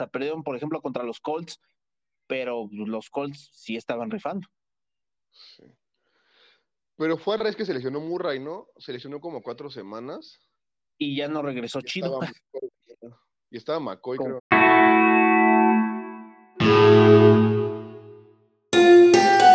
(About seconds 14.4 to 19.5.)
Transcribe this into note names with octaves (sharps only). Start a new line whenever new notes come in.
A3 E4 F#4
A2 F#4 G#4
F4
G4
F#5